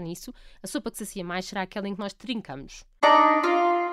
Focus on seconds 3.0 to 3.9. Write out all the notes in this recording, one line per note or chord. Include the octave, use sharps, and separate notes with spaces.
D4 D#4 D5 A#5
F4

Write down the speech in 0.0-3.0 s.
nisso, a sopa que sacia mais será aquela em que nós trincamos,